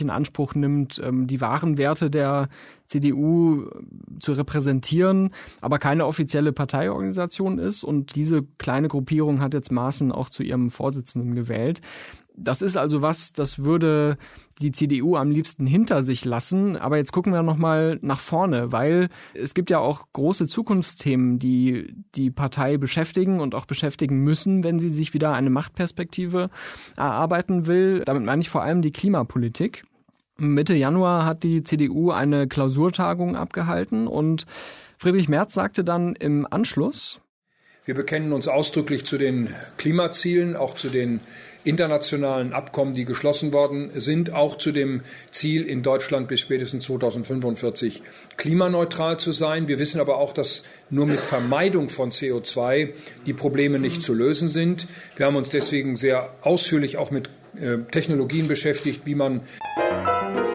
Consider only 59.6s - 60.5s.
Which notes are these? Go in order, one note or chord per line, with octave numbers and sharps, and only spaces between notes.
G#5 A5
E4 F4 A#4 C5 D5 D#5
F#2
B4 F5 B5 E6
G3
B3 E4 F4 G#4 A#4